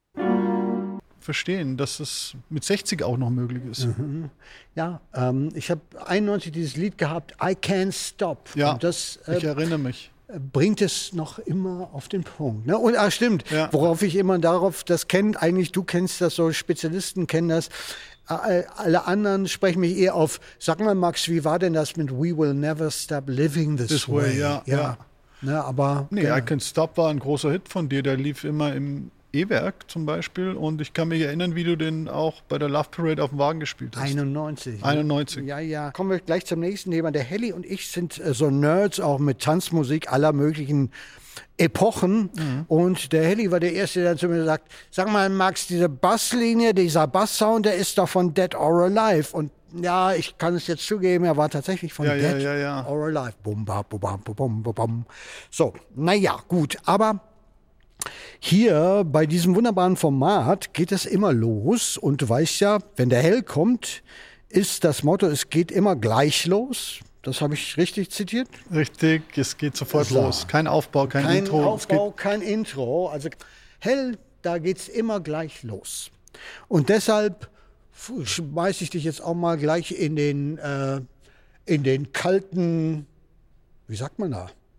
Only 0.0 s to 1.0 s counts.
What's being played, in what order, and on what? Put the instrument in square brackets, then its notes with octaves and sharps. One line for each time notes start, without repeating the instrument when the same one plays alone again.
[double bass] G3 A#3 [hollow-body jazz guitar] D4 F4 F#4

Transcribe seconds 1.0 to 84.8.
verstehen, dass es mit 60 auch noch möglich ist. Mhm. Ja, ähm, ich habe 91 dieses Lied gehabt, I Can't Stop. Ja, das, äh, ich erinnere mich bringt es noch immer auf den Punkt. Ne? Und ah, stimmt, ja. worauf ich immer darauf das kennt, eigentlich du kennst das, so Spezialisten kennen das. Alle anderen sprechen mich eher auf, sag mal Max, wie war denn das mit We Will Never Stop Living This, this Way? way ja, ja. ja. Ne, aber, nee, ja. I Can Stop war ein großer Hit von dir, der lief immer im E-Werk zum Beispiel. Und ich kann mich erinnern, wie du den auch bei der Love Parade auf dem Wagen gespielt hast. 91. 91. Ja, ja. Kommen wir gleich zum nächsten Thema. Der Helly und ich sind äh, so Nerds auch mit Tanzmusik aller möglichen Epochen. Mhm. Und der Helly war der Erste, der zu mir sagt, sag mal, Max, diese Basslinie, dieser Basssound, der ist doch von Dead or Alive. Und ja, ich kann es jetzt zugeben, er war tatsächlich von ja, Dead ja, ja, or Alive. Bum, bum, bum, bum, bum, bum. So, naja, gut. Aber hier bei diesem wunderbaren Format geht es immer los und du weißt ja, wenn der Hell kommt, ist das Motto, es geht immer gleich los. Das habe ich richtig zitiert? Richtig, es geht sofort so. los. Kein Aufbau, kein, kein Intro. Kein Aufbau, kein Intro. Also Hell, da geht es immer gleich los. Und deshalb schmeiße ich dich jetzt auch mal gleich in den, äh, in den kalten, wie sagt man da?